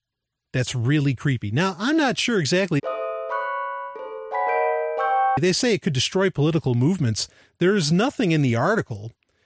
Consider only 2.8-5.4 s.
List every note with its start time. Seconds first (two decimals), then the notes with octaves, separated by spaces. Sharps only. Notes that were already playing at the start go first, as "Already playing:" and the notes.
2.83 A4 C5 E5 D#6
3.29 C#5 B5 C#6 F#6
3.96 A4 C5
4.31 C#5 F#5 G#5 B5 B6
4.47 A#4 D#5 G6 D7
4.97 C5 G5 C#6 E6 G6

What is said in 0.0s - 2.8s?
That's really creepy. Now, I'm not sure exactly.